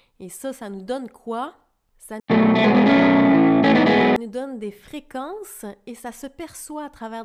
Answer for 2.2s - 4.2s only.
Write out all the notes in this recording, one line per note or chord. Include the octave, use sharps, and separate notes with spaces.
B2 F#3 A3
A3
B2 F#3 G#3 B3
G#3 B3
A3 C#4
B2 F#3
A2 E3
A2 E3 A3 C#4
B3 D#4
G#3 B3
B2 F#3